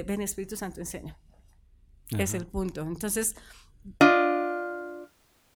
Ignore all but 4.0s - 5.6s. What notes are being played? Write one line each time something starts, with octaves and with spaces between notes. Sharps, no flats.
D4 F4 D#5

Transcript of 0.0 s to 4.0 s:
ven, Espíritu Santo, enseña. Es el punto. Entonces,